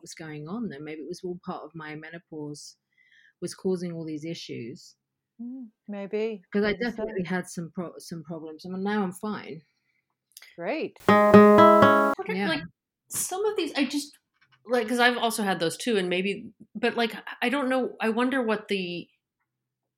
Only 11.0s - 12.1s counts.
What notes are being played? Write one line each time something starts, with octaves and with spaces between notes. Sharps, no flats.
G#3
G#3
E4
C#4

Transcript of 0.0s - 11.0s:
was going on then maybe it was all part of my menopause was causing all these issues Mm, Maybe. because i Maybe so. definitely had some pro- some problems and now i'm fine Great.